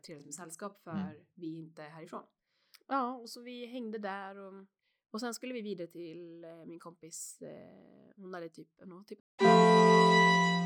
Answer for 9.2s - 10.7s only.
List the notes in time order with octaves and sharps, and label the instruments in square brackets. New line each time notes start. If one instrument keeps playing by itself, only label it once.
[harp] F3 G4 [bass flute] A3 [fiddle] B5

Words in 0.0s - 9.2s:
trevligt med sällskap för Mm. vi är inte härifrån. Ja, och så vi hängde där och, och sen skulle vi vidare till eh, min kompis. Eh, hon hade typ någon typ